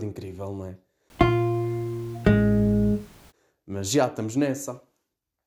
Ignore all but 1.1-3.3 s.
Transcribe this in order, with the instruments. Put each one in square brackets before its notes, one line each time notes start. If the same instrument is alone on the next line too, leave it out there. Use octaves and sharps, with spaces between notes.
[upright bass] A#2 [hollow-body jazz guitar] F4
[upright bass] A1 [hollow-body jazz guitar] G#3